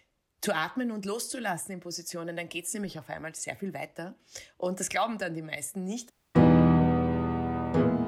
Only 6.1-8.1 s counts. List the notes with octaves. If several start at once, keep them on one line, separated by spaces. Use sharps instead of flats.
E2 B2 E3 G3 B3 D#4
A#2 E3 G#3 B3 E4 G#4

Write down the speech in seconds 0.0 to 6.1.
zu atmen und loszulassen in Positionen, dann geht's nämlich auf einmal sehr viel weiter. Und das glauben dann die meisten nicht.